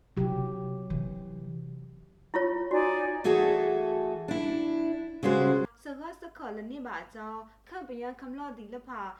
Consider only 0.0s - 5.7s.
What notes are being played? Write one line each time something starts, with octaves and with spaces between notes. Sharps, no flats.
C3 F#3 E4 G4
C4
C3 E3
E4 F4 C#5
D#4 F#4 D5 G#5
E3 A3 F#4 G#4 A4
D4 E4
C#3 G3 G#3 F#4 C5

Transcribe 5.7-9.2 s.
စကစခလနိပါအကြောင်းခန့်ပယံခမလော့ဒီလဖာ